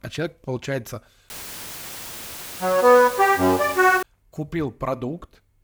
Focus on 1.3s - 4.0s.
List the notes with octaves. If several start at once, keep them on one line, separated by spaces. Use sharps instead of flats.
F#3
B3
G4
F#2
D5
F#4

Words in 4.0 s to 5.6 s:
купил продукт,